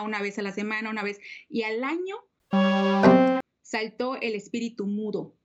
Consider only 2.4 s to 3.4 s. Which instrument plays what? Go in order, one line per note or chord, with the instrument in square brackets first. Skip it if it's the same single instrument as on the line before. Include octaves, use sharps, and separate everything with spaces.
[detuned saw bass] G3 [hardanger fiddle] C#5
[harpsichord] B1 F#2 C3 [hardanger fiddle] C4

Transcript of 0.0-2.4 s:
una vez a la semana, una vez. Y al año